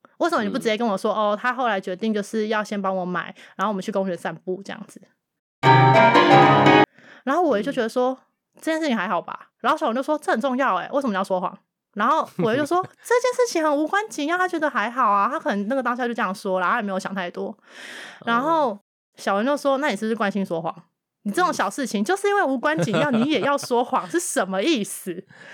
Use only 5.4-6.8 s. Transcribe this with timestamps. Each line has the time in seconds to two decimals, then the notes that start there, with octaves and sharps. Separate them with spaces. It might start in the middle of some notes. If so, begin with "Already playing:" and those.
5.63 C3 D#3 F#3 G4
5.94 G3 A#3 A#4 E5
6.14 D4 F4 B4 C#5 D5
6.30 F2 D3 E3 G#3 C#5 G5
6.42 G#2 C#3
6.66 C#4 D#4 F#4 G#4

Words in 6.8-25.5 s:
然后我就觉得说、嗯、这件事情还好吧。然后小文就说这很重要诶，为什么你要说谎？然后我就说 这件事情很无关紧要，他觉得还好啊，他可能那个当下就这样说，然后他也没有想太多。然后小文就说：“那你是不是惯性说谎？你这种小事情就是因为无关紧要，你也要说谎是什么意思？”